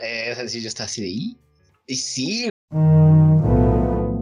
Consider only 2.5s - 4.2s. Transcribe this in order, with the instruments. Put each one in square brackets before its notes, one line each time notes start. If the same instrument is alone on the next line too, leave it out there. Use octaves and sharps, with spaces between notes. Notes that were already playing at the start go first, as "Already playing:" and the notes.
[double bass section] F#2 D#3
B1 A2 D#3 F3 A3 B3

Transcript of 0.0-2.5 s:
esa sí, yo estaba así de y, y sí,